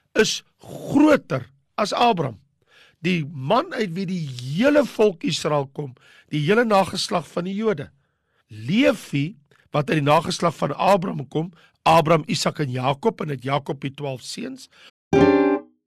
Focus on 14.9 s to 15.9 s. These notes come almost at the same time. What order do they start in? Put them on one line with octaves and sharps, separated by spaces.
G4 C#4 C5 D4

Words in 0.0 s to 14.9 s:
is groter as Abraham. Die man uit wie die hele volk Israel kom, die hele nageslag van die Jode. Levi wat uit die nageslag van Abraham kom, Abraham, Isak en Jakob en dit Jakob die 12 seuns